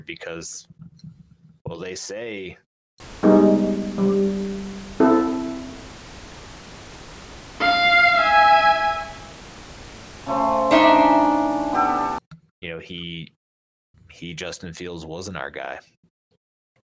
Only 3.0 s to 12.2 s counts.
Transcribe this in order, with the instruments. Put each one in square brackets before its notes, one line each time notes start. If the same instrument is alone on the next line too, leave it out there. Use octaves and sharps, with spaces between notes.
[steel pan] G3 G#3 B3 D#4
G3
C4 E4 A4
[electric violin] F5
E5 G#5
[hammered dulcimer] C#3 A3 C5
[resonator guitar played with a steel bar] D4 D#4 E5
[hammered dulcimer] E3
B3 G4 A4